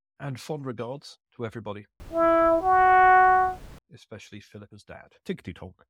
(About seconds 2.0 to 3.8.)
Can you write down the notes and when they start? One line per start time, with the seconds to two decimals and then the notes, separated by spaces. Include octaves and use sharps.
2.13 E4
2.61 F#4